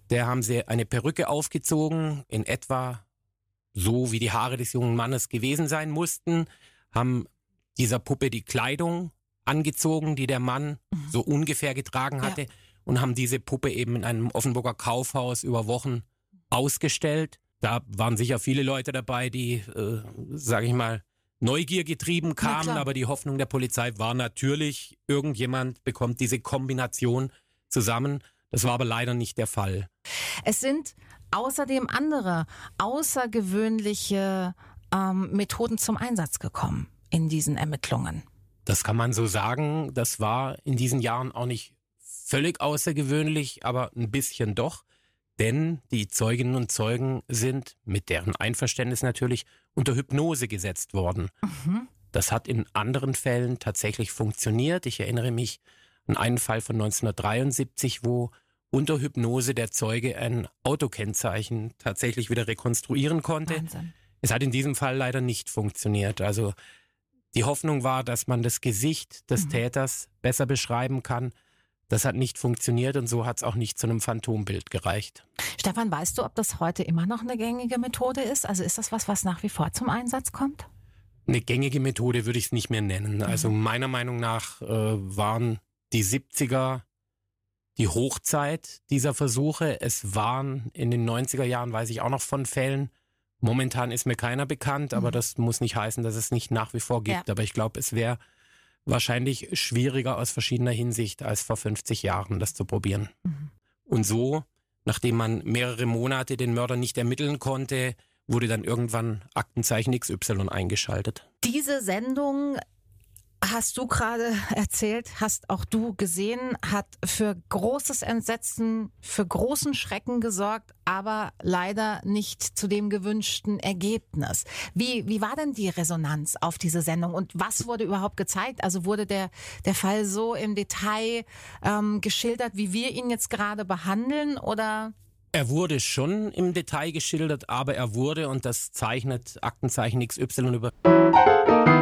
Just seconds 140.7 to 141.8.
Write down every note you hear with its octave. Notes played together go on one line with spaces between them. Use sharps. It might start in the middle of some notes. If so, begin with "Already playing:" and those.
E3 F#3 C#4 E4
C5 F#5 G5 A5 A#5
G#4 A4 C5 F5 F#5
A#3 D#4 A4 A#4
D#3 B3 E4 D#6 C7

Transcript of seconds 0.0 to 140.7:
der haben sie eine Perücke aufgezogen, in etwa so wie die Haare des jungen Mannes gewesen sein mussten, haben dieser Puppe die Kleidung angezogen, die der Mann mhm. so ungefähr getragen hatte ja. und haben diese Puppe eben in einem Offenburger Kaufhaus über Wochen ausgestellt. Da waren sicher viele Leute dabei, die, äh, sage ich mal, Neugier getrieben kamen, aber die Hoffnung der Polizei war natürlich, irgendjemand bekommt diese Kombination zusammen. Das war aber leider nicht der Fall. Es sind außerdem andere außergewöhnliche ähm, Methoden zum Einsatz gekommen in diesen Ermittlungen. Das kann man so sagen. Das war in diesen Jahren auch nicht völlig außergewöhnlich, aber ein bisschen doch. Denn die Zeuginnen und Zeugen sind mit deren Einverständnis natürlich unter Hypnose gesetzt worden. Mhm. Das hat in anderen Fällen tatsächlich funktioniert. Ich erinnere mich an einen Fall von 1973, wo unter Hypnose der Zeuge ein Autokennzeichen tatsächlich wieder rekonstruieren konnte. Wahnsinn. Es hat in diesem Fall leider nicht funktioniert. Also die Hoffnung war, dass man das Gesicht des mhm. Täters besser beschreiben kann. Das hat nicht funktioniert und so hat es auch nicht zu einem Phantombild gereicht. Stefan, weißt du, ob das heute immer noch eine gängige Methode ist? Also ist das was, was nach wie vor zum Einsatz kommt? Eine gängige Methode würde ich es nicht mehr nennen. Also mhm. meiner Meinung nach äh, waren die 70er die Hochzeit dieser Versuche. Es waren in den 90er Jahren, weiß ich auch noch von Fällen. Momentan ist mir keiner bekannt, aber mhm. das muss nicht heißen, dass es nicht nach wie vor gibt. Ja. Aber ich glaube, es wäre wahrscheinlich schwieriger aus verschiedener Hinsicht als vor 50 Jahren, das zu probieren. Mhm. Und so, nachdem man mehrere Monate den Mörder nicht ermitteln konnte, wurde dann irgendwann Aktenzeichen XY eingeschaltet. Diese Sendung hast du gerade erzählt, hast auch du gesehen, hat für großes Entsetzen, für großen Schrecken gesorgt, aber leider nicht zu dem gewünschten Ergebnis. Wie, wie war denn die Resonanz auf diese Sendung und was wurde überhaupt gezeigt? Also wurde der, der Fall so im Detail ähm, geschildert, wie wir ihn jetzt gerade behandeln oder? Er wurde schon im Detail geschildert, aber er wurde, und das zeichnet Aktenzeichen XY über